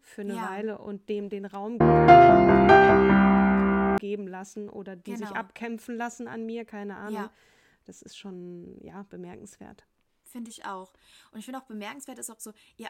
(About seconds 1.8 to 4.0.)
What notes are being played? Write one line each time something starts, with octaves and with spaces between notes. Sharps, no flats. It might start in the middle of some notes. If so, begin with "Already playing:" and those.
Already playing: D#2 D#3 F4
A#3
C3 F4 F5
C2
C2
C2 G4 G5
C2
G3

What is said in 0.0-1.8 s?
für eine Ja. Weile und dem den Raum